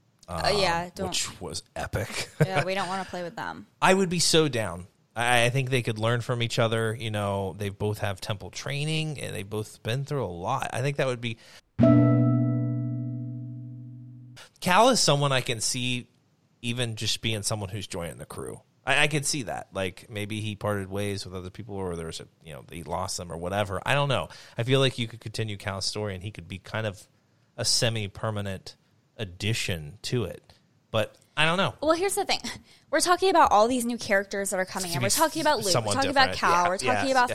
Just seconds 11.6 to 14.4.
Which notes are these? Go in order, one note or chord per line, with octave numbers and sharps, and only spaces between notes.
B2 A#3 B3 D4 E5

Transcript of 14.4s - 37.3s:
Cal is someone I can see, even just being someone who's joining the crew. I, I could see that. Like maybe he parted ways with other people, or there's a you know he lost them or whatever. I don't know. I feel like you could continue Cal's story, and he could be kind of a semi-permanent addition to it. But I don't know. Well, here's the thing: we're talking about all these new characters that are coming in. We're talking about Luke. We're talking about different. Cal. Yeah, we're talking about yeah.